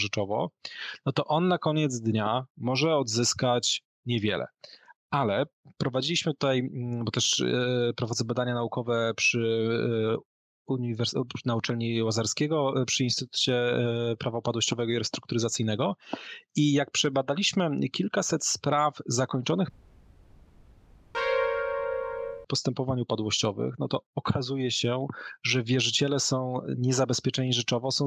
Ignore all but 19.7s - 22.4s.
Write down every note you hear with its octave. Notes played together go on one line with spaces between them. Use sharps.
A#4 C5 C#5